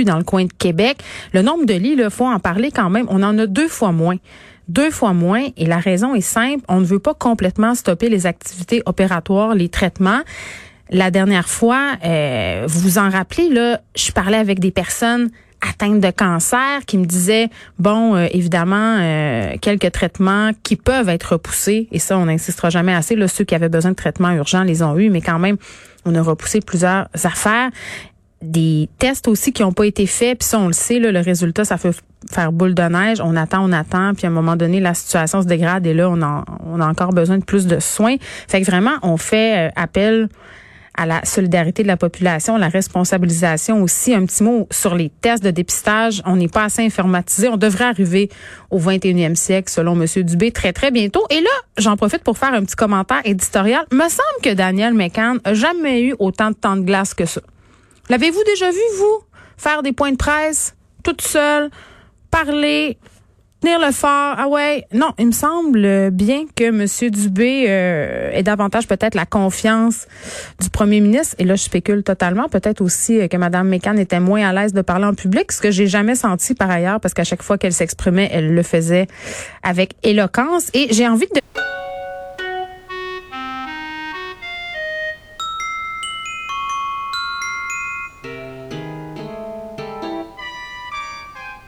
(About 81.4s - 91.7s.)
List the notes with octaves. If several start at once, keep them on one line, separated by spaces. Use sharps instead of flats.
C#5 F#5
F#4
F#4
C4
D#4
F#4
F5
D#5
E6
C7
F#7
D#7
C#6
C#6
F6
C7
D#7
C3 A#4 E5
D#3 G#4 B4
G#3 A3 G#4
G3 G#3 G4 A4
E4 G4 C#5
D5 B5
D#4 C#5 D6
C5 G5 G#5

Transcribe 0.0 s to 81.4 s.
dans le coin de Québec. Le nombre de lits, il faut en parler quand même. On en a deux fois moins deux fois moins et la raison est simple, on ne veut pas complètement stopper les activités opératoires, les traitements. La dernière fois, euh, vous vous en rappelez, là, je parlais avec des personnes atteinte de cancer qui me disait bon euh, évidemment euh, quelques traitements qui peuvent être repoussés et ça on n'insistera jamais assez là ceux qui avaient besoin de traitements urgents les ont eu mais quand même on a repoussé plusieurs affaires. Des tests aussi qui n'ont pas été faits puis ça on le sait là, le résultat ça fait faire boule de neige on attend on attend puis à un moment donné la situation se dégrade et là on a on a encore besoin de plus de soins. Fait que vraiment on fait euh, appel à la solidarité de la population, la responsabilisation aussi. Un petit mot sur les tests de dépistage. On n'est pas assez informatisé. On devrait arriver au 21e siècle, selon M. Dubé, très, très bientôt. Et là, j'en profite pour faire un petit commentaire éditorial. Me semble que Daniel McCann n'a jamais eu autant de temps de glace que ça. L'avez-vous déjà vu, vous, faire des points de presse toute seule, parler Ah non, il me semble bien que M. Dubé euh, ait davantage peut-être la confiance du premier ministre. Et là, je spécule totalement. Peut-être aussi que Mme Mécan était moins à l'aise de parler en public, ce que j'ai jamais senti par ailleurs, parce qu'à chaque fois qu'elle s'exprimait, elle le faisait avec éloquence. Et j'ai envie de